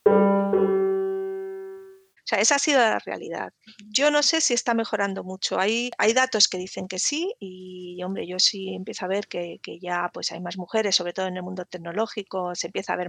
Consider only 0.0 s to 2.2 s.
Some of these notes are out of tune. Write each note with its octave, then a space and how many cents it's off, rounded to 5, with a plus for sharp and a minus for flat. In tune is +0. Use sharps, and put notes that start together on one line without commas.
G3 +15
G3 -35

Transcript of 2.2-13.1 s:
O sea, esa ha sido la realidad. Yo no sé si está mejorando mucho. Hay, hay datos que dicen que sí y, hombre, yo sí empiezo a ver que, ya pues hay más mujeres, sobre todo en el mundo tecnológico, se empieza a ver